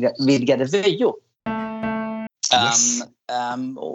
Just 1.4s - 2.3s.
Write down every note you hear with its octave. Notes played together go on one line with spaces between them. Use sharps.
A3
A3